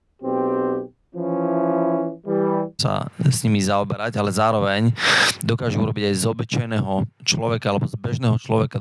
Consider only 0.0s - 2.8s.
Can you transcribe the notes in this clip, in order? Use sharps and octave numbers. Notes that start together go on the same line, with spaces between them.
B1 B2 C4 G4
E3 F3 C#4 E4
E3 G3